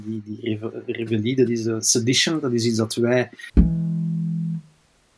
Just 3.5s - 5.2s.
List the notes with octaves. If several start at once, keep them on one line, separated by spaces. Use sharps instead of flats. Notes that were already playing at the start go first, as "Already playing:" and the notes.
E3 G#3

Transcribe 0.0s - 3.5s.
Die, die rebellie, dat is de sedition, dat is iets dat wij